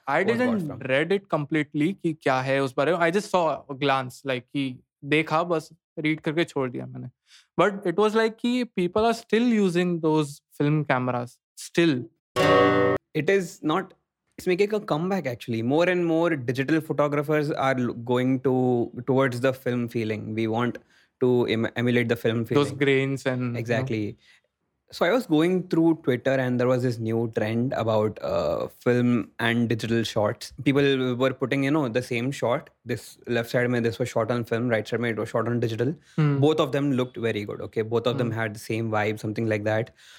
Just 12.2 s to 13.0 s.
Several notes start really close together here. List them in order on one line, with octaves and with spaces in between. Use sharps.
B2 F#3 G2